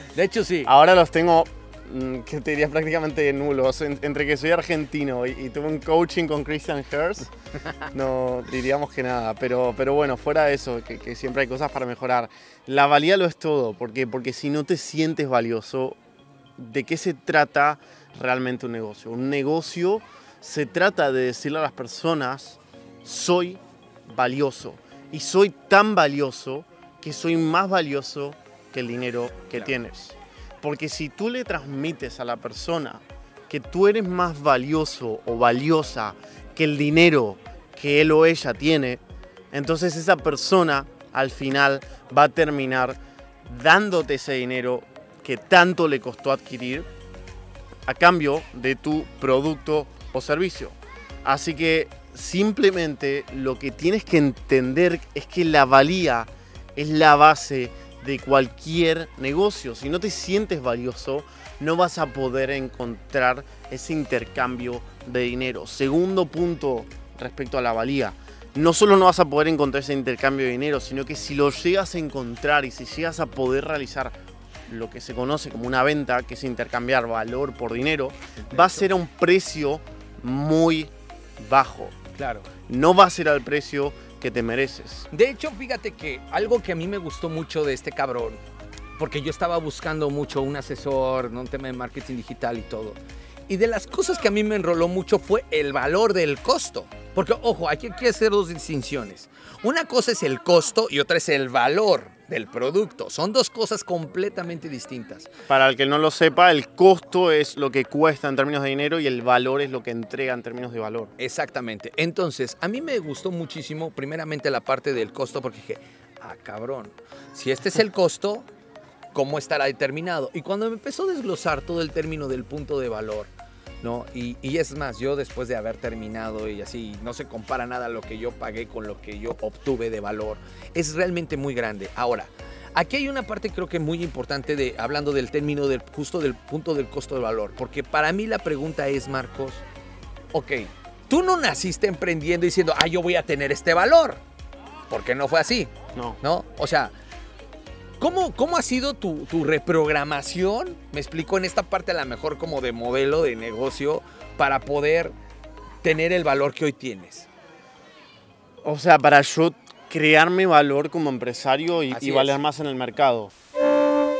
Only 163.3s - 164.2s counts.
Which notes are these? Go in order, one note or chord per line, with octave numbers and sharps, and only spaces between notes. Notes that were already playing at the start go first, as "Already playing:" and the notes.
D4 C5 D5